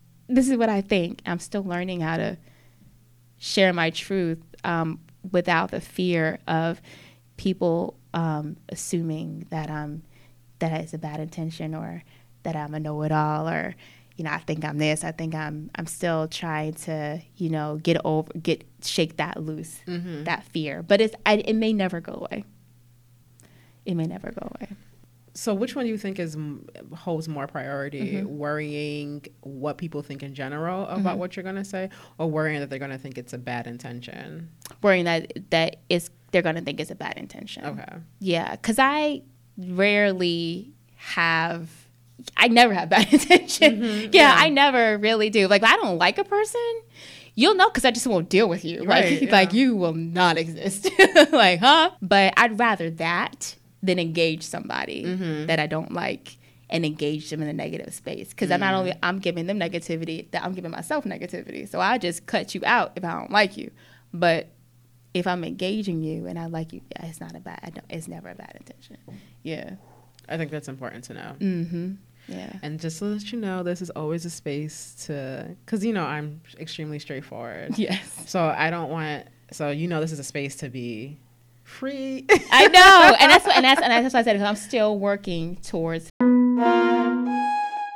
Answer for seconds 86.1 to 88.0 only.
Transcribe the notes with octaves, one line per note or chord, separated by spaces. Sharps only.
B3
A#3 F4
G#5